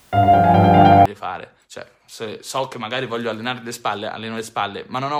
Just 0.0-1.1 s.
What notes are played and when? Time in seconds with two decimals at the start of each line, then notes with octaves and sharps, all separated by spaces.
0.13 G2 F5
0.23 F5
0.33 F3 G5
0.44 F5 G#5
0.54 G2 G5
0.64 G5
0.74 D3 F5
0.85 G5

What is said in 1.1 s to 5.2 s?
di fare. Cioè, se so che magari voglio allenare le spalle, alleno le spalle, ma non ho